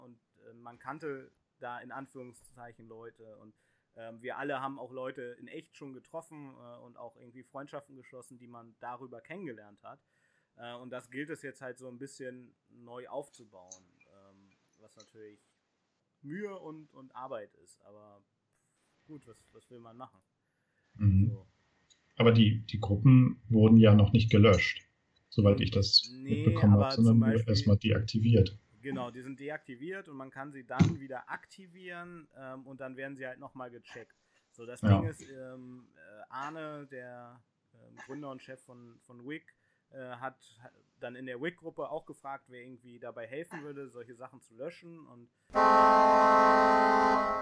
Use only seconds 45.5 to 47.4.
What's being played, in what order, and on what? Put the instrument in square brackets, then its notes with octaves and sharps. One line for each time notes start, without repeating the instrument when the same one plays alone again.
[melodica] G#3 A3 C4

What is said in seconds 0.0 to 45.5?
Und äh, man kannte da in Anführungszeichen Leute und ähm, wir alle haben auch Leute in echt schon getroffen äh, und auch irgendwie Freundschaften geschlossen, die man darüber kennengelernt hat. Äh, und das gilt es jetzt halt so ein bisschen neu aufzubauen, was natürlich Mühe und, und Arbeit ist. Aber gut, was, was will man machen? Mhm. So. Aber die, die Gruppen wurden ja noch nicht gelöscht, soweit ich das nee, mitbekommen habe, sondern nur erstmal deaktiviert. Genau, die sind deaktiviert und man kann sie dann wieder aktivieren ähm, und dann werden sie halt nochmal gecheckt. So, das ja. Ding ist, ähm, äh, Arne, der äh, Gründer und Chef von, von WIG, äh, hat dann in der WIG-Gruppe auch gefragt, wer irgendwie dabei helfen würde, solche Sachen zu löschen. Und